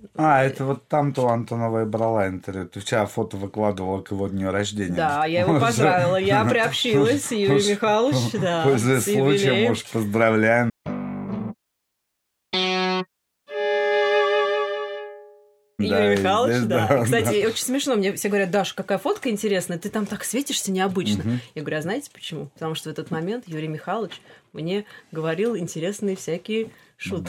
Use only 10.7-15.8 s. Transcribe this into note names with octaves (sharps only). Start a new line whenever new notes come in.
G1 G3 B3
A#1 A2 G3 A3
F#3
G#4 D5